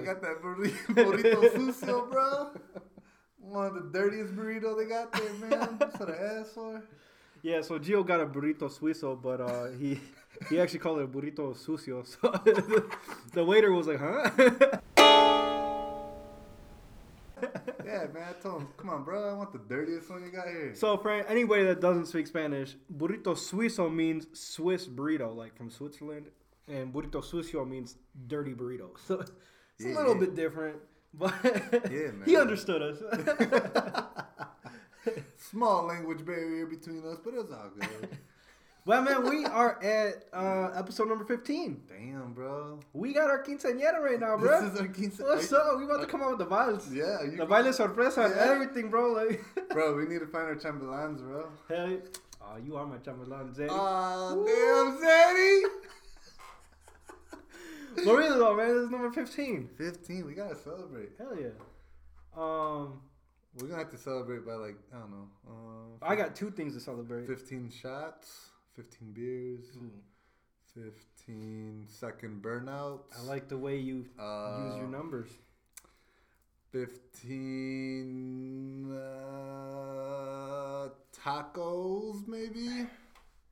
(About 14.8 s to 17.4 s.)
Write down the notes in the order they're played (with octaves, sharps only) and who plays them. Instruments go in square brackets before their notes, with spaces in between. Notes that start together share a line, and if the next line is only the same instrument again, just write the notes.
[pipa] A3 D4 G#4